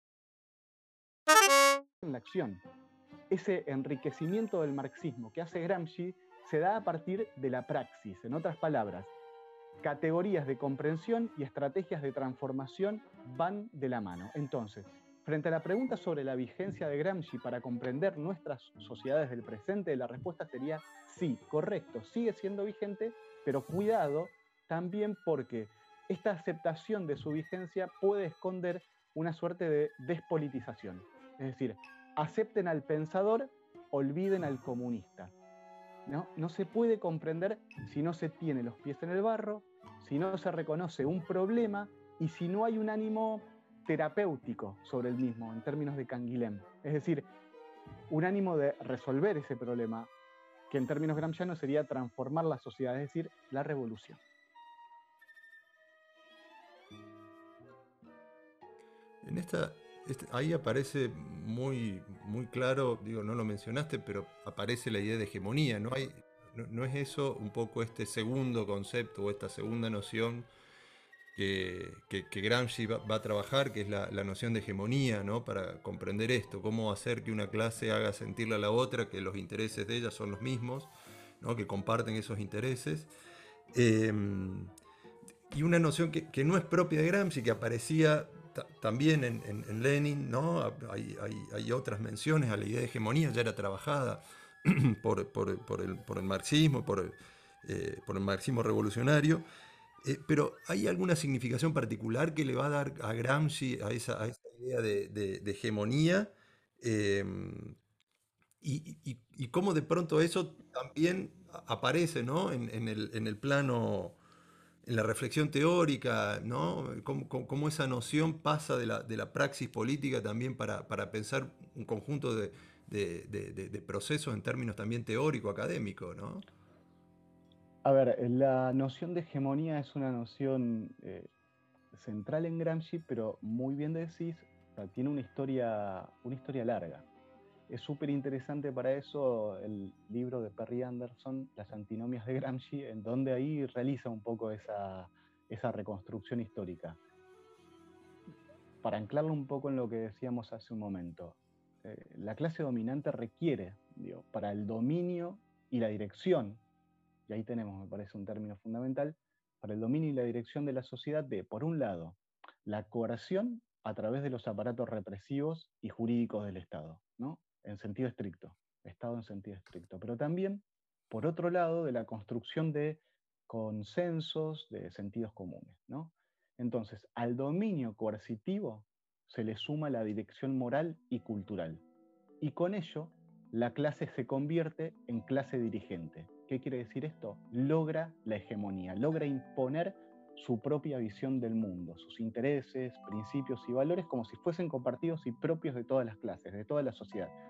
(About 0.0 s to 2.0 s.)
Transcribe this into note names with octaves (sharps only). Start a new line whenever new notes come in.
D#4
A4
G4
C#4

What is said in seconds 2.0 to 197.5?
en la acción. Ese enriquecimiento del marxismo que hace Gramsci se da a partir de la praxis. En otras palabras, categorías de comprensión y estrategias de transformación van de la mano. Entonces, frente a la pregunta sobre la vigencia de Gramsci para comprender nuestras sociedades del presente, la respuesta sería sí, correcto, sigue siendo vigente, pero cuidado también porque esta aceptación de su vigencia puede esconder una suerte de despolitización. Es decir, acepten al pensador, olviden al comunista. ¿no? no se puede comprender si no se tiene los pies en el barro, si no se reconoce un problema y si no hay un ánimo terapéutico sobre el mismo, en términos de Canguilhem. Es decir, un ánimo de resolver ese problema, que en términos gramscianos sería transformar la sociedad, es decir, la revolución. En esta, este, ahí aparece muy, muy claro, digo, no lo mencionaste, pero aparece la idea de hegemonía, ¿no? Hay, no, es eso un poco este segundo concepto o esta segunda noción que, Gramsci va, a trabajar, que es la, noción de hegemonía, ¿no? Para comprender esto, cómo hacer que una clase haga sentirle a la otra que los intereses de ella son los mismos, ¿no? Que comparten esos intereses. Em, y una noción que, no es propia de Gramsci, que aparecía también en, Lenin, ¿no? Hay, otras menciones a la idea de hegemonía, ya era trabajada por, el, marxismo, eh, por, el marxismo revolucionario. Eh, pero ¿hay alguna significación particular que le va a dar a Gramsci a esa, idea de, hegemonía? Em, y, cómo de pronto eso también aparece en, el, plano, en la reflexión teórica, ¿no? Cómo, esa noción pasa de la, praxis política también para pensar un conjunto de, de, procesos en términos también teórico-académico, ¿no? A ver, la noción de hegemonía es una noción eh, central en Gramsci, pero muy bien decís, tiene una historia, una historia larga. Es súper interesante para eso el libro de Perry Anderson, Las antinomias de Gramsci, en donde ahí realiza un poco esa, esa reconstrucción histórica. Para anclarlo un poco en lo que decíamos hace un momento, eh, la clase dominante requiere, para el dominio y la dirección, y ahí tenemos, me parece, un término fundamental, para el dominio y la dirección de la sociedad de, por un lado, la coerción a través de los aparatos represivos y jurídicos del Estado, ¿no? en sentido estricto, Estado en sentido estricto, pero también, por otro lado, de la construcción de consensos, de sentidos comunes. ¿no? Entonces, al dominio coercitivo se le suma la dirección moral y cultural. Y con ello, la clase se convierte en clase dirigente. ¿Qué quiere decir esto? Logra la hegemonía, logra imponer su propia visión del mundo, sus intereses, principios y valores como si fuesen compartidos y propios de todas las clases, de toda la sociedad.